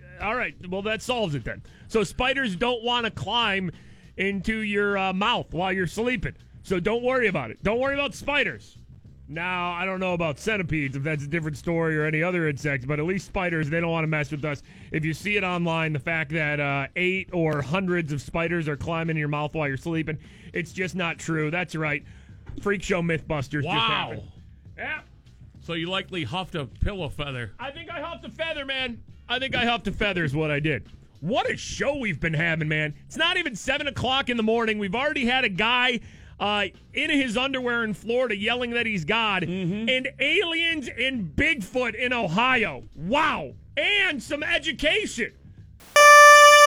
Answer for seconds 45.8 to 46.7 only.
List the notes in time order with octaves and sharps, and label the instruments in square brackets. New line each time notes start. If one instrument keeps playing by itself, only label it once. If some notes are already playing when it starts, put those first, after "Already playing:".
[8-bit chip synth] D5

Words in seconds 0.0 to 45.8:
all right, well, that solves it then. So, spiders don't want to climb into your uh, mouth while you're sleeping. So, don't worry about it. Don't worry about spiders. Now, I don't know about centipedes, if that's a different story or any other insects, but at least spiders, they don't want to mess with us. If you see it online, the fact that uh, eight or hundreds of spiders are climbing in your mouth while you're sleeping, it's just not true. That's right. Freak Show Mythbusters just Wow. happened. Yeah, So you likely huffed a pillow feather. I think I huffed a feather, man. I think I huffed a feather is what I did. What a show we've been having, man. It's not even 7 o'clock in the morning. We've already had a guy uh, in his underwear in Florida yelling that he's God, and aliens and Bigfoot in Ohio. Wow. And some education